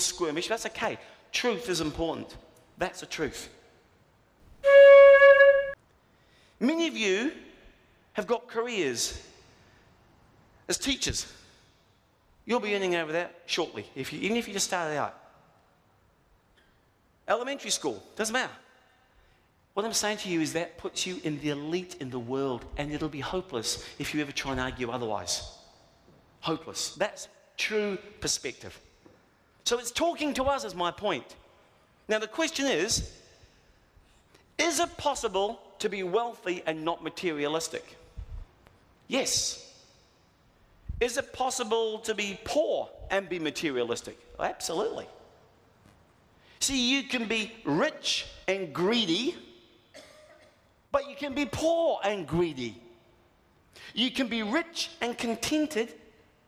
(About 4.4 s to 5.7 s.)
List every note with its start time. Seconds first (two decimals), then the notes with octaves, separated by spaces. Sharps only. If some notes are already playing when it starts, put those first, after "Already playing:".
4.64 C#5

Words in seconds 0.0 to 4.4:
squirmish. That's okay. Truth is important. That's the truth.